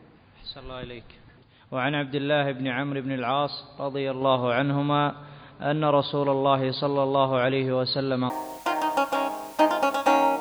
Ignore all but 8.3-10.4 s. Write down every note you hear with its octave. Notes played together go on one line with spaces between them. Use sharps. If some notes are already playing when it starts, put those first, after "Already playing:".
Already playing: C3 D#3 F#3
C3 D#3 F#3 F4
D#4
C#4
C3 D#3 G#3 C#4
C3 D#3 G#3 D#4
F4
C#4
C#4
D#3 F#3 A#3 C#4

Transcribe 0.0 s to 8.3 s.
أحسن الله إليك. وعن عبد الله بن عمرو بن العاص رضي الله عنهما أن رسول الله صلى الله عليه وسلم